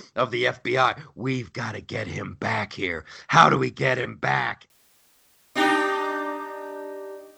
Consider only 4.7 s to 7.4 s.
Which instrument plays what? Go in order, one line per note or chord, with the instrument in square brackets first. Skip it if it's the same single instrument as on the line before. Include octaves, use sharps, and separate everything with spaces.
[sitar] D4 D#4 G4